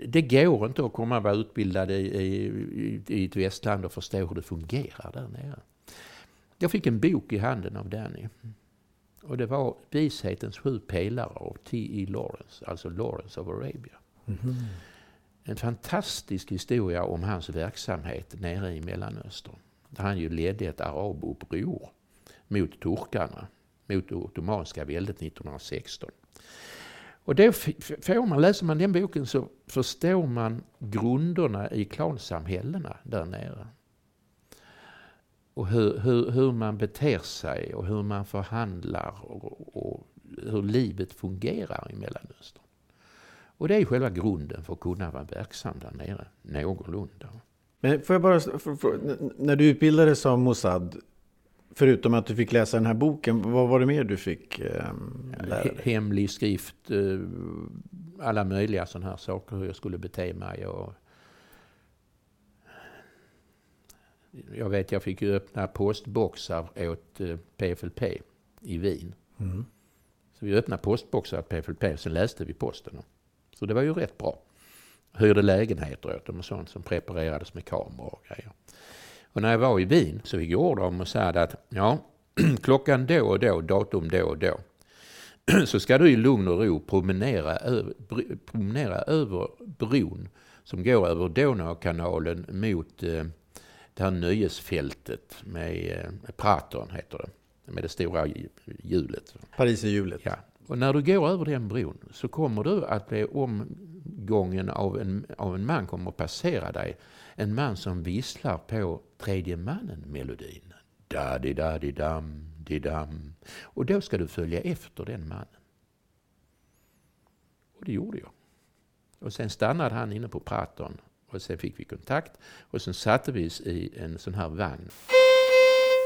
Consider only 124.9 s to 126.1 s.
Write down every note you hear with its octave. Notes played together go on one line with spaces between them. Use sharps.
C5
C5